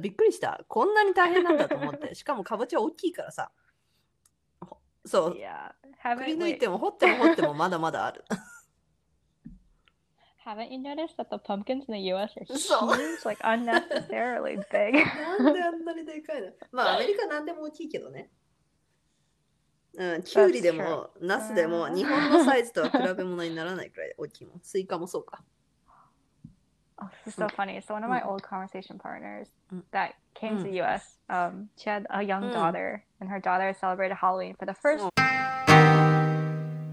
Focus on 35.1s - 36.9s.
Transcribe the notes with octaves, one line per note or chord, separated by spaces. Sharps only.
C4
D#3 B3 C4 G4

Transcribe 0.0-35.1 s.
びっくりした。こんなに大変なんだと思って。しかもかぼちゃ大きいからさ。ほそう。yeah くり抜いても掘っても掘ってもまだまだある。haven't you noticed that the pumpkins in the US are So- huge like unnecessarily big なんであんなにでかいのまあアメリカなんでも大きいけどね。うん、キュウリでもナスでもうん日本のサイズとは比べ物にならないくらい大きいもん。スイカもそうか。Oh, this is so Mm. funny. So one of my Mm. old conversation partners Mm. that came to the U.S. Um, she had a young Mm. daughter, and her daughter celebrated Halloween for the first Aw.